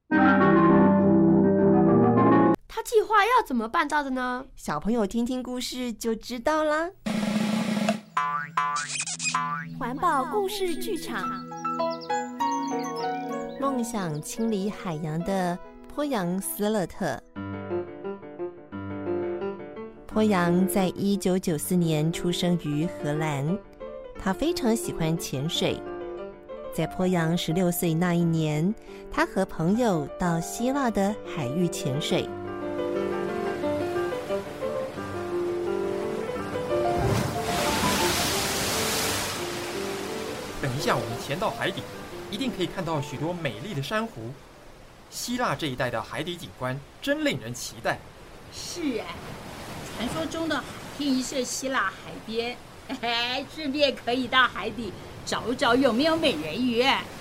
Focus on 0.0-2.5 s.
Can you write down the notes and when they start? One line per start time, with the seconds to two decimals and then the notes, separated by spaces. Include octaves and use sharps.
0.12 G2 D#4
0.19 C4
0.26 C#4
0.40 E3 G3 F#4
0.56 F4
0.69 G2 D4
0.99 E3 G3
1.28 G2 D4
1.43 D#4
1.58 E3 G3 D4
1.73 B3
1.87 A#2 A#3
2.02 B3
2.17 F3 G#3 C#4 E4 F4
2.31 F#4